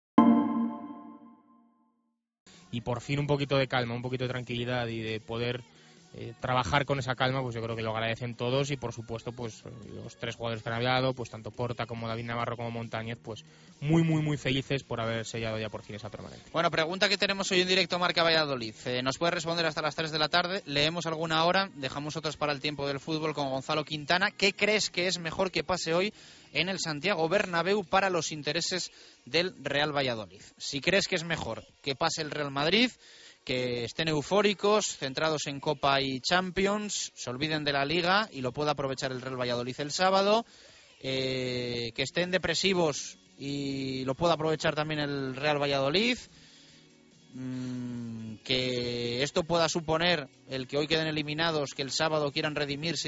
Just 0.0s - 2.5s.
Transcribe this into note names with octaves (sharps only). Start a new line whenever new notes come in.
A#3 D4 C6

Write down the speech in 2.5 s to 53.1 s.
y por fin un poquito de calma, un poquito de tranquilidad y de poder eh, trabajar con esa calma, pues yo creo que lo agradecen todos y por supuesto pues los tres jugadores que han hablado, pues tanto Porta como David Navarro como Montañez, pues muy muy muy felices por haber sellado ya por fin esa permanente. Bueno, pregunta que tenemos hoy en directo Marca Valladolid. Eh, nos puede responder hasta las 3 de la tarde, leemos alguna hora, dejamos otras para el tiempo del fútbol con Gonzalo Quintana. ¿Qué crees que es mejor que pase hoy en el Santiago Bernabéu para los intereses del Real Valladolid? Si crees que es mejor que pase el Real Madrid, que estén eufóricos, centrados en Copa y Champions, se olviden de la Liga y lo pueda aprovechar el Real Valladolid el sábado, eh, que estén depresivos y lo pueda aprovechar también el Real Valladolid, mm, que esto pueda suponer el que hoy queden eliminados, que el sábado quieran redimirse